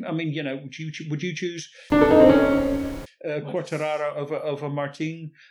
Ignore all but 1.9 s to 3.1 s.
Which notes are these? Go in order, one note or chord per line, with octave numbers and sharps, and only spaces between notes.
D4
A4
D#4
C4
C#4